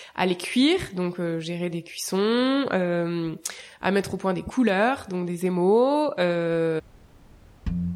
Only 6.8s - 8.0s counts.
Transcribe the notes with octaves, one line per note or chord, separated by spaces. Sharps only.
F2